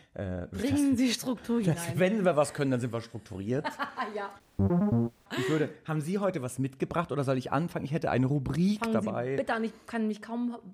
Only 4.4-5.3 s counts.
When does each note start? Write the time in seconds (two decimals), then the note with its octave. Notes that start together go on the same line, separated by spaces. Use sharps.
4.59 G2
4.70 F3
4.81 G#3
4.92 A#2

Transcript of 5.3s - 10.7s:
Ich würde, haben Sie heute was mitgebracht oder soll ich anfangen? Ich hätte eine Rubrik Fangen dabei. Sie bitte an, ich kann mich kaum,